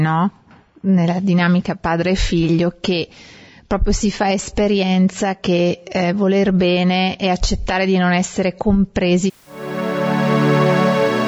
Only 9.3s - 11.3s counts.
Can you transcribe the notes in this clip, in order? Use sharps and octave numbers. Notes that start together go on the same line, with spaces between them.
D3 F#3 A3 C#5
C#5
D3 F#3 A3 C#5
B2 A3 C#5